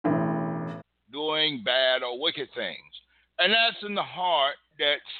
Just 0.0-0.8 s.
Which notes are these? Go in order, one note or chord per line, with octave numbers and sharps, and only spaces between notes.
E1 A1 A2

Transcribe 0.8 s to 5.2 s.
doing bad or wicked things. And that's in the heart. That's